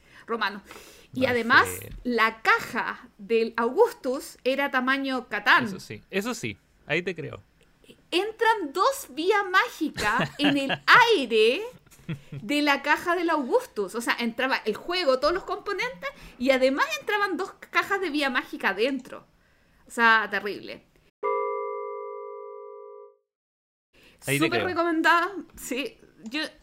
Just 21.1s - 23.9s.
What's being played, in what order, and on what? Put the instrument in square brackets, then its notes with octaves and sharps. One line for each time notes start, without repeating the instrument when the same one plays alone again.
[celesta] G#4 A#4 C5 B5 D6 C7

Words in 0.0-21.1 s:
romano. Y Va además, la caja del Augustus era tamaño Catán Eso sí, eso sí, ahí te creo. entran dos vía mágica en el aire de la caja del Augustus. O sea, entraba el juego, todos los componentes, y además entraban dos cajas de vía mágica dentro. O sea, terrible.